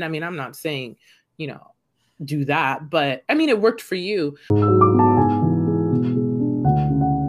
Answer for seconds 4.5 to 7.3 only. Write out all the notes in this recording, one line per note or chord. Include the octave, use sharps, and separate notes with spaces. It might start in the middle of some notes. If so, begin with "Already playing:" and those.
Already playing: G#2
E6
F#3
D6
B3
A5
G#2 G#5
E3
G#3
B2
G#3
D4
D2 F#5
C#3
F#5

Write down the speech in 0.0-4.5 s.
i mean i'm not saying you know do that but i mean it worked for you